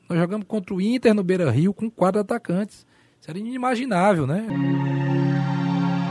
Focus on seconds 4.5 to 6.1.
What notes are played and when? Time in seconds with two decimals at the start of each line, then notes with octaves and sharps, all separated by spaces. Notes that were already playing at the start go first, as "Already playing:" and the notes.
Already playing: C#3 F3 C#4 A#5
4.72 A5
5.03 G5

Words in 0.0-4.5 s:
Nós jogamos contra o Inter no Beira Rio com quatro atacantes. Isso era inimaginável, né?